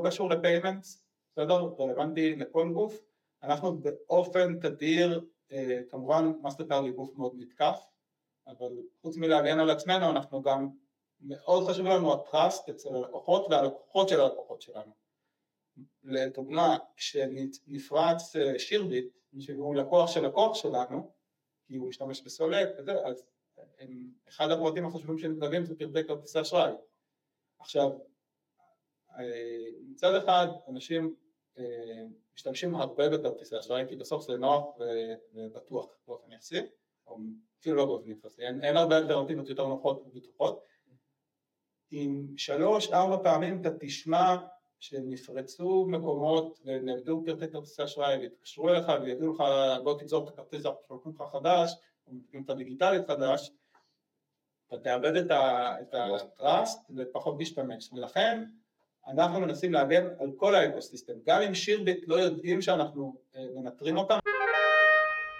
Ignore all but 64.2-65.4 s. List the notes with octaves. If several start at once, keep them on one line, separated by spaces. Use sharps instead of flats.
G#4
C5
G5
A#4
D#5